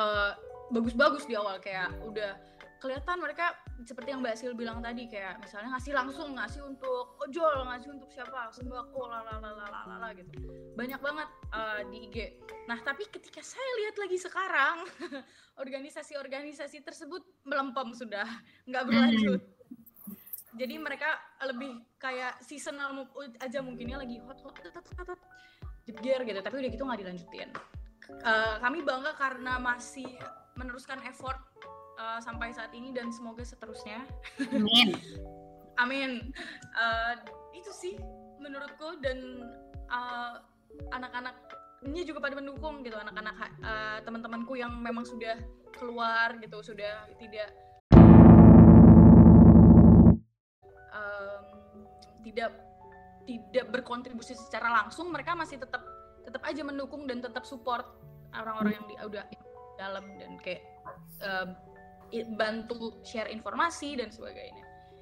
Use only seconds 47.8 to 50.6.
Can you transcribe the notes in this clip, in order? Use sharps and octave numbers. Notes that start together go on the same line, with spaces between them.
A#1 E2 A2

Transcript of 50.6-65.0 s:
um, tidak tidak berkontribusi secara langsung mereka masih tetap tetap aja mendukung dan tetap support orang-orang yang di, udah dalam dan kayak um, bantu share informasi dan sebagainya